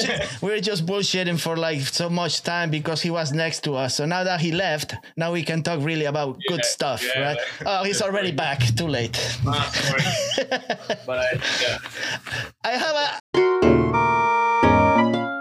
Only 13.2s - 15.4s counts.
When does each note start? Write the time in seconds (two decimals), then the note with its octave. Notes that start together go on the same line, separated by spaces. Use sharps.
13.34 F#4 A#4 C6
13.62 D#2 A#2 C#3 A3 C6
13.93 A#4 D6
14.63 E2 G#2 C#4 D#5
14.96 A#2 B5
15.13 F5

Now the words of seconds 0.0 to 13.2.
Just, we were just bullshitting for like so much time because he was next to us. So now that he left, now we can talk really about good stuff, yeah, right? like- oh, he's already back. Too late. ah. But I, yeah. I have a.